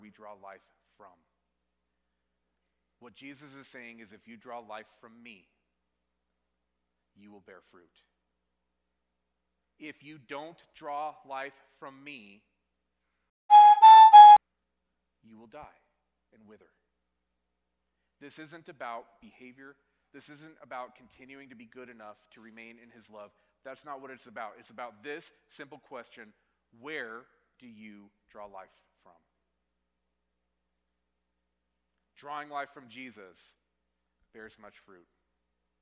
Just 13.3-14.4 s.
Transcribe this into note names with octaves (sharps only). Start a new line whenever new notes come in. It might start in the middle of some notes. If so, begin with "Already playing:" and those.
G#5
A5
G#5